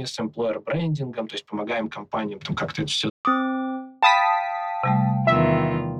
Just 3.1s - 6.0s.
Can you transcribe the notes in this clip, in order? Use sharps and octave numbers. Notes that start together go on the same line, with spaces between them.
C4 D6 D#6
F5 G5 A5 B5 D#6 B6
C3 G3 A3
E2 D#3 F4 E5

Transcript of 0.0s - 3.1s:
с employer брендингом, то есть помогаем компаниям там как-то это все